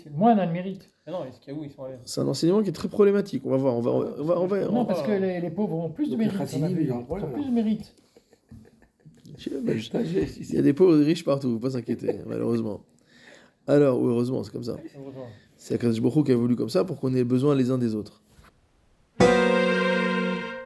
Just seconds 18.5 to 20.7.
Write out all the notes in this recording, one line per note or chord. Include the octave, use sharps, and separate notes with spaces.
F#3 A#3 B3 F4 A#4 C5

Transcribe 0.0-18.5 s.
mérite. Moins on a de mérite. Ah non, est-ce qu'il y a où ils sont à l'aise C'est un enseignement qui est très problématique. On va voir, on va, on va, on va- on Non, va- parce que les, les pauvres ont plus de mérite. on ils ont plus de mérite. Il y a des pauvres et des riches partout, faut pas s'inquiéter, malheureusement. Alors, ou heureusement, c'est comme ça. Heureusement. C'est Hu qui a voulu comme ça pour qu'on ait besoin les uns des autres.